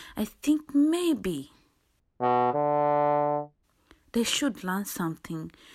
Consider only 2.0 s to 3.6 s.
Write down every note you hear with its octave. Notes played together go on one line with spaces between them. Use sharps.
B2
D3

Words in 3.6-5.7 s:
they should learn something.